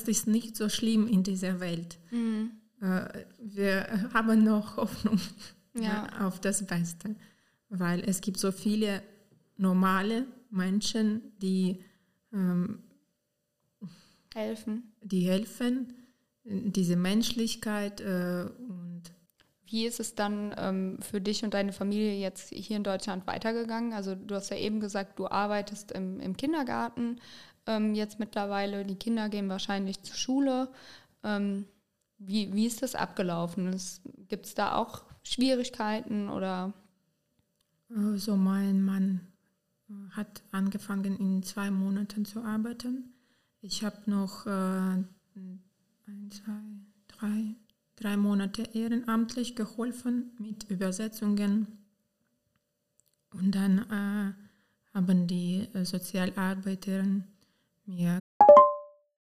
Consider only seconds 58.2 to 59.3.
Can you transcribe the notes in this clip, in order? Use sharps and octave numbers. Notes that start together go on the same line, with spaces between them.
G#5
D5
C6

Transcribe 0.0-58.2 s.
ist nicht so schlimm in dieser Welt. Mhm. Äh, wir haben noch Hoffnung ja. Ja, auf das Beste, weil es gibt so viele normale Menschen, die ähm, helfen. Die helfen, diese Menschlichkeit äh, und wie ist es dann ähm, für dich und deine Familie jetzt hier in Deutschland weitergegangen? Also du hast ja eben gesagt, du arbeitest im, im Kindergarten ähm, jetzt mittlerweile. Die Kinder gehen wahrscheinlich zur Schule. Ähm, wie, wie ist das abgelaufen? Gibt es da auch Schwierigkeiten oder? Also mein Mann hat angefangen in zwei Monaten zu arbeiten. Ich habe noch äh, ein, zwei, drei, drei Monate ehrenamtlich geholfen mit Übersetzungen. Und dann äh, haben die äh, Sozialarbeiterinnen mir